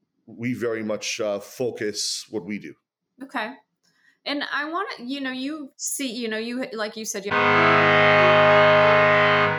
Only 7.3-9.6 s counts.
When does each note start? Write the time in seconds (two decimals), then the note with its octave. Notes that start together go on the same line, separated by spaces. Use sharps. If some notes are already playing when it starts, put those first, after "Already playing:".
Already playing: G#2 D#3 G#3 B3
7.53 E4
8.17 F#4
8.48 G#4
8.81 A4
9.13 B4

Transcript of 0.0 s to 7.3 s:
we very much uh, focus what we do. Okay. And I want to, you know, you see, you know, you, like you said, you